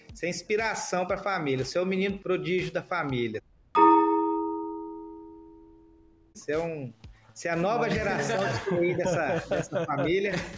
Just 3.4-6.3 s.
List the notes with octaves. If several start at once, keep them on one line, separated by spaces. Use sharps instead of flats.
E4 G#4 A#5 D#6